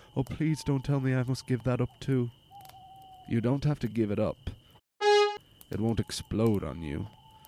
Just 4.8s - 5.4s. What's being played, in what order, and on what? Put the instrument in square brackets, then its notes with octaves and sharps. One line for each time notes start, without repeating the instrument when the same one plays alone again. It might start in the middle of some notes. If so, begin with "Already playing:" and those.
[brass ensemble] G#4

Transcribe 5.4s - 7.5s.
It won't explode on you.